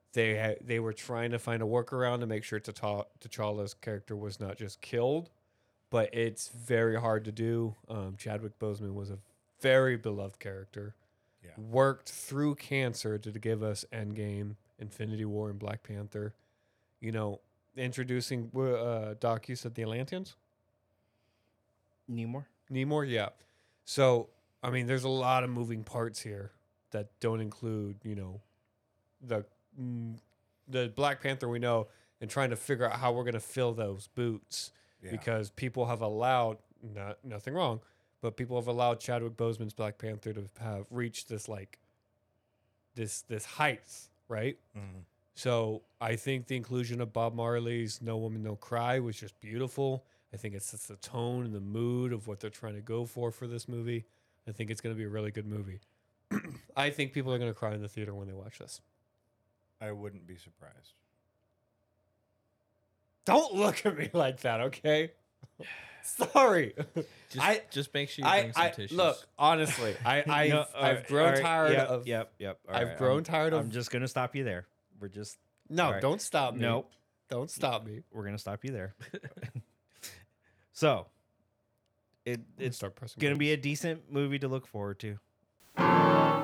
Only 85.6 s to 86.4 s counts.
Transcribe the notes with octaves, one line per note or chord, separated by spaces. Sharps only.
G#1 F2 A#2 D#3 C#4 A4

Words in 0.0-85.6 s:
They ha- they were trying to find a workaround to make sure T'Challa- T'Challa's character was not just killed, but it's very hard to do. Um, Chadwick Boseman was a very beloved character. Yeah. Worked through cancer to give us Endgame, Infinity War, and Black Panther. You know, introducing uh, Doc. You said the Atlanteans. Namor. Namor, yeah. So, I mean, there's a lot of moving parts here that don't include, you know, the mm, the Black Panther we know, and trying to figure out how we're gonna fill those boots Yeah. because people have allowed not nothing wrong, but people have allowed Chadwick Boseman's Black Panther to have reached this like this this heights, right? Mhm. So I think the inclusion of Bob Marley's "No Woman No Cry" was just beautiful. I think it sets the tone and the mood of what they're trying to go for for this movie. I think it's going to be a really good movie. I think people are going to cry in the theater when they watch this. I wouldn't be surprised. Don't look at me like that, okay? Sorry. Just, I- just make sure you I, bring some I tissues. look honestly. I I've, No, I've grown right, tired yep, of. Yep, yep. all I've right, grown I'm- tired of- I'm just gonna stop you there. We're just No, All right. don't stop me. Nope. Don't stop me. we're gonna stop you there. so, it it's start pressing. gonna buttons. be a decent movie to look forward to.